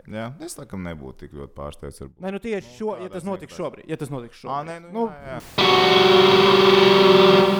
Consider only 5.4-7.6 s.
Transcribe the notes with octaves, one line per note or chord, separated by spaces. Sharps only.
G3 F#4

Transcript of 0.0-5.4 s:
jā, es laikam nebūtu tik ļoti pārsteigts. varbūt. Nē, nu tieši šo, ja tas notiks šobrīd, ja tas notiks šobrīd. nē, nu, nu, jā, jā.